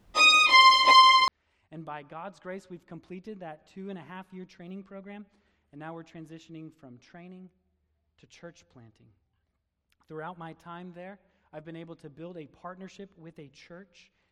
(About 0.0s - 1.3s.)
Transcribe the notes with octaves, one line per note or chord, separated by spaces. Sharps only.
D#6
C6
C6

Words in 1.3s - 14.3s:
And by God's grace, we've completed that two and a half year training program, and now we're transitioning from training to church planting. Throughout my time there, I've been able to build a partnership with a church